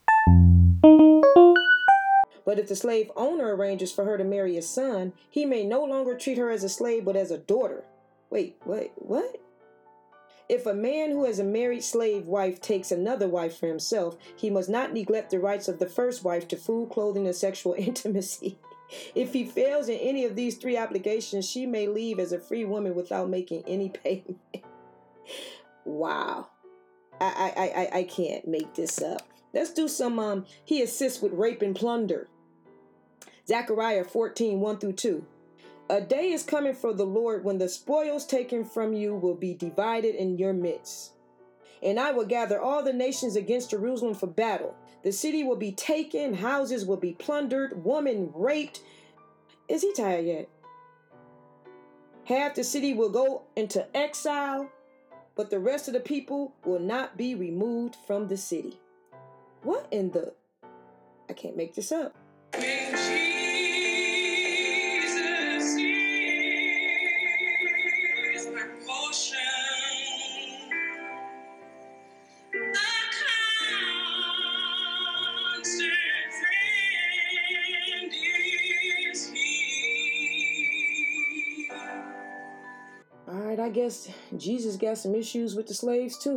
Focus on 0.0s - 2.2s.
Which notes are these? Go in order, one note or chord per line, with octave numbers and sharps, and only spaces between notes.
A5
F2
D#4
D#4
C#5
F4
F#6
G5